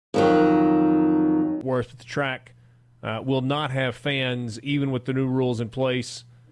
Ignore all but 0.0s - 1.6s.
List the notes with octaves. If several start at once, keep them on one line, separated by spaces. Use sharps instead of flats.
F2 D#3 F#3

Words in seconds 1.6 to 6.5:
Worth. But the track uh, will not have fans, even with the new rules in place.